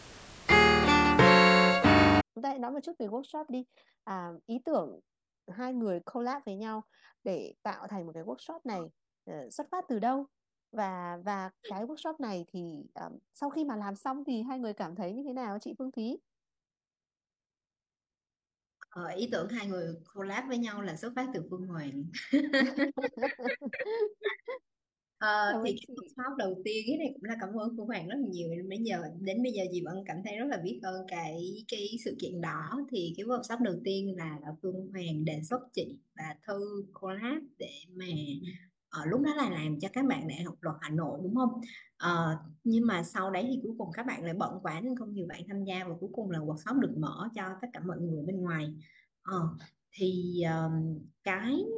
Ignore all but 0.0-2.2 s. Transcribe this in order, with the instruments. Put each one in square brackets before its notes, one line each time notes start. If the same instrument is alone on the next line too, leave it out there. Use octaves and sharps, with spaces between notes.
[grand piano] D#1 C7 [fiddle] G#4
[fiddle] D4
[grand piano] F#3 A4 C5 [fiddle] C#5 F5
[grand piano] D2 G2 [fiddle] D#4 F#4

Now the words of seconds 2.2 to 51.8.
Chúng ta hãy nói một chút về workshop đi. À, ý tưởng hai người collab với nhau để tạo thành một cái workshop này uh, xuất phát từ đâu? Và và cái workshop này thì um, sau khi mà làm xong thì hai người cảm thấy như thế nào? Chị Phương Thúy? Ờ, ý tưởng hai người collab với nhau là xuất phát từ Phương Hoàng Ờ, cảm thì ơn cái chị đầu tiên cái này cũng là cảm ơn Phương Hoàng rất là nhiều đến bây giờ đến bây giờ chị vẫn cảm thấy rất là biết ơn cái cái sự kiện đó thì cái workshop đầu tiên là Phương Hoàng đề xuất chị và Thư collab để mà ở lúc đó là làm cho các bạn đại học luật Hà Nội đúng không? Ờ, nhưng mà sau đấy thì cuối cùng các bạn lại bận quá nên không nhiều bạn tham gia và cuối cùng là workshop được mở cho tất cả mọi người bên ngoài. Ờ, thì um, cái